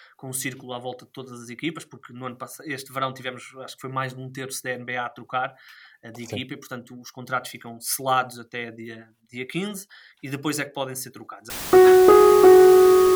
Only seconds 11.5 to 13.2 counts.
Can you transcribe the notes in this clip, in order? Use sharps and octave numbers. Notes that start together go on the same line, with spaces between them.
F#4
G#4
F#4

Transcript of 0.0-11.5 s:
com um círculo à volta de todas as equipas, porque no ano passado, este verão tivemos, acho que foi mais de um terço da NBA a trocar uh, de equipa, e portanto os contratos ficam selados até dia, dia 15 e depois é que podem ser trocados.